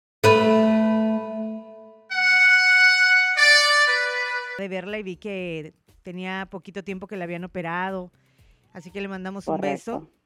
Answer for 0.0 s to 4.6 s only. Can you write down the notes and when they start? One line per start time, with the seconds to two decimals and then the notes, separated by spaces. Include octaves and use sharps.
0.24 A3 B4
2.11 F#5
3.37 D5
3.87 B4